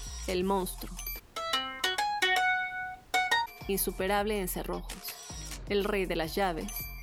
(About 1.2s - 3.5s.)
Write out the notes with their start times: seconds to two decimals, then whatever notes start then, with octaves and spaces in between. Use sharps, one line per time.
1.36 E5
1.53 C4
1.84 F#4
1.98 G#5
2.22 F#4
2.36 F#5
3.14 F#5
3.31 A#5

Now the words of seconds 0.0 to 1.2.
el monstruo,